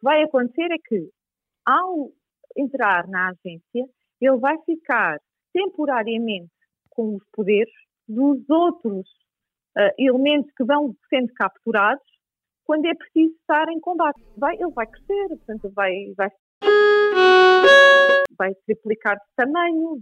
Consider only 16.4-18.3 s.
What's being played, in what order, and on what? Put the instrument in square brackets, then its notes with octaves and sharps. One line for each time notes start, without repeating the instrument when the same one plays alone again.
[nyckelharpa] G#4
F#4
C#5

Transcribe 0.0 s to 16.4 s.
vai acontecer é que, ao entrar na agência, ele vai ficar temporariamente com os poderes dos outros eh, elementos que vão sendo capturados quando é preciso estar em combate. Vai, ele vai crescer, portanto, vai, vai,